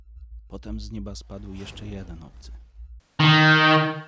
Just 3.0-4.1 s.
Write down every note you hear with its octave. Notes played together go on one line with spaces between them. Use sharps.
D#3